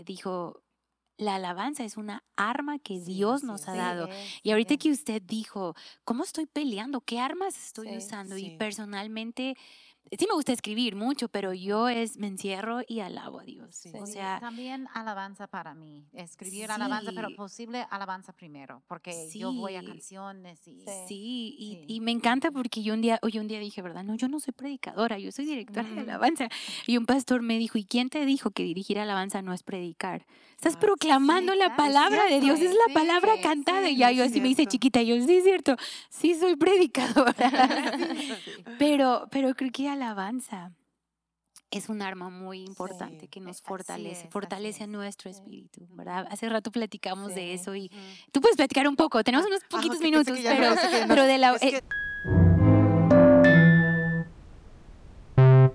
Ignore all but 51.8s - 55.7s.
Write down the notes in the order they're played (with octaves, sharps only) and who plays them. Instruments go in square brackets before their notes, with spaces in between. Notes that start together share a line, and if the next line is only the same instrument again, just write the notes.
[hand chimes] G#6
[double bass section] B1 F#2 E3
G#2 E3 C4
[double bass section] F3 [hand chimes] C4 D5
[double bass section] E3 [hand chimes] A6
[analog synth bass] C3